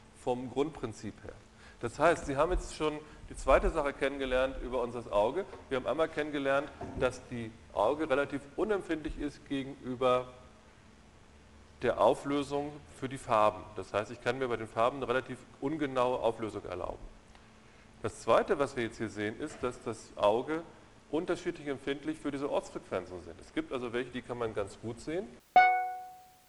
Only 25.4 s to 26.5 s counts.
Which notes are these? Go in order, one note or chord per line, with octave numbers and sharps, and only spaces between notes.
F#5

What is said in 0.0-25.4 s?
vom Grundprinzip her. Das heißt, Sie haben jetzt schon die zweite Sache kennengelernt über unser Auge. Wir haben einmal kennengelernt, dass die Auge relativ unempfindlich ist gegenüber der Auflösung für die Farben. Das heißt, ich kann mir bei den Farben eine relativ ungenaue Auflösung erlauben. Das Zweite, was wir jetzt hier sehen, ist, dass das Auge unterschiedlich empfindlich für diese Ortsfrequenzen sind. Es gibt also welche, die kann man ganz gut sehen.